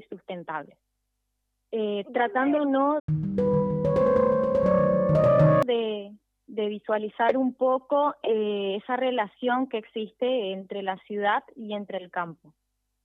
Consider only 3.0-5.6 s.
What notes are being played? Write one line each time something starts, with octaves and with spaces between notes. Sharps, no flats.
D#3
G3
G3 B4
D#3
D#3
D#3 C#5
A3 C5
B4
A3 C5
D#3 B4
C5
A3
C#5
F#3 D5
D#3
D#3
D#3
D#5
C3 D5
D#3 C#5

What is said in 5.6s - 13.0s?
de, visualizar un poco eh, esa relación que existe entre la ciudad y entre el campo.